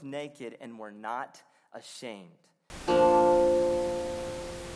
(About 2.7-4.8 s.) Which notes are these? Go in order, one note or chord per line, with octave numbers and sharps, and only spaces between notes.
F3 A#3 D4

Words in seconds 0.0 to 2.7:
naked and were not ashamed.